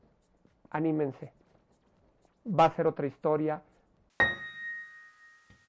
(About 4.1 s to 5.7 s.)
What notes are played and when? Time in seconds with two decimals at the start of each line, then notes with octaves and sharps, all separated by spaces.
4.20 A#6